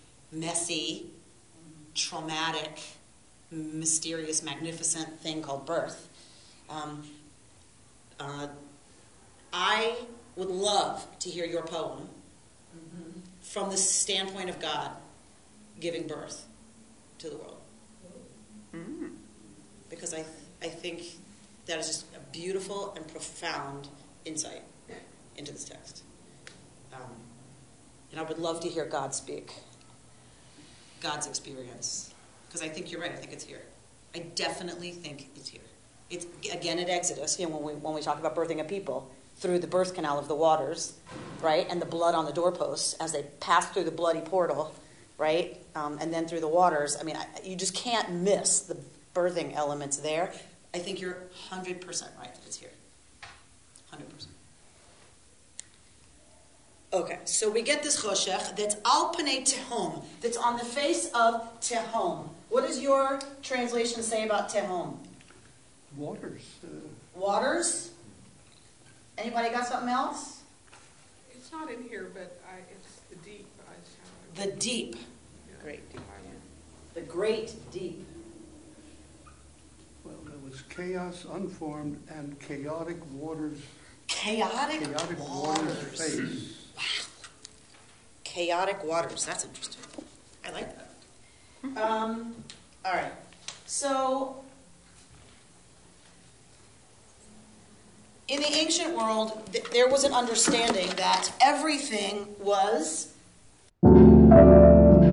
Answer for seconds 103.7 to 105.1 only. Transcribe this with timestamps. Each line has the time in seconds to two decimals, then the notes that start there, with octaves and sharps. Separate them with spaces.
103.83 D2 C3 F3
104.31 E5
104.35 D2 C3 F3 D5
104.90 D3 F3